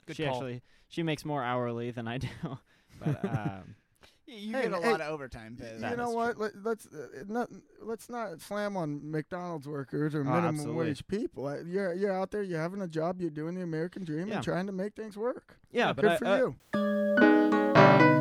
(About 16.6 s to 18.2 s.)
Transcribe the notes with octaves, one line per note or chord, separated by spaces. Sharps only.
G#3 D5 G#6
G#3 B3 D#4 F#6
G#3 C#5
A1 B2 D3 G3
D#4 B4